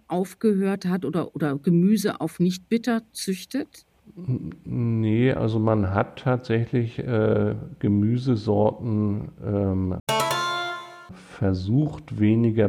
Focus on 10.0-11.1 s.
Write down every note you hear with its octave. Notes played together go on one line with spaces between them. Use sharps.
A3
E4
F4